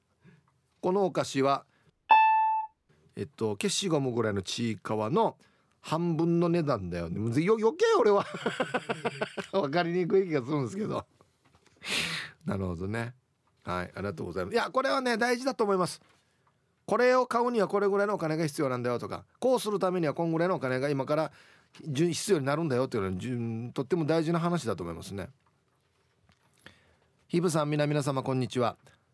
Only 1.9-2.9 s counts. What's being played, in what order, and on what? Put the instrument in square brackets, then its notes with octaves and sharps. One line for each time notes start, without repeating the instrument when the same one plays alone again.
[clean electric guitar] A5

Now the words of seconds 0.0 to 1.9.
このお菓子は